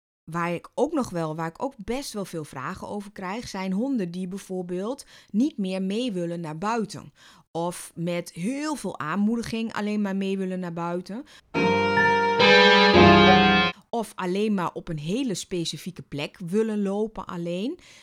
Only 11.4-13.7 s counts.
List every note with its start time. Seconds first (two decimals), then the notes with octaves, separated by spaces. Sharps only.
11.55 G2 F3 A#4 D#7
11.97 A#5 A6
12.40 G3 G#4 B4 B5
12.94 C2 G2 E3 F3 F4 D5 F5
13.27 C#5 F#5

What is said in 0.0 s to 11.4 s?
waar ik ook nog wel, waar ik ook best wel veel vragen over krijg, zijn honden die bijvoorbeeld niet meer mee willen naar buiten. Of met heel veel aanmoediging alleen maar mee willen naar buiten.